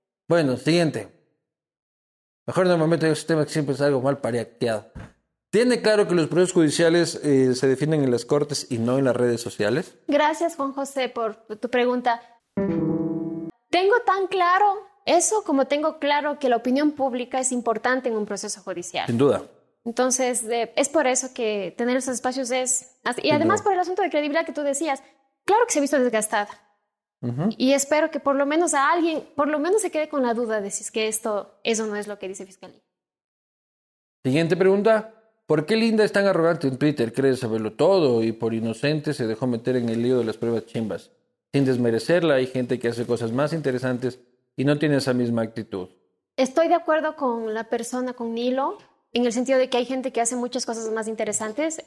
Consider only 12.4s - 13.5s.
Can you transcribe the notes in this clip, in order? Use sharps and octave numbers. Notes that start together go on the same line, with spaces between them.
G3
E3
D#3
E3